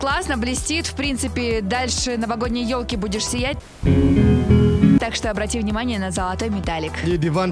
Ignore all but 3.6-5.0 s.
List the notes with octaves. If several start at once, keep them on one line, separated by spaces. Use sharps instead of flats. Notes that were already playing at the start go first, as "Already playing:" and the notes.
F#1 F2 C#3
E2 B2 G#3
E2 B2 G#3
E3 G#3 C#4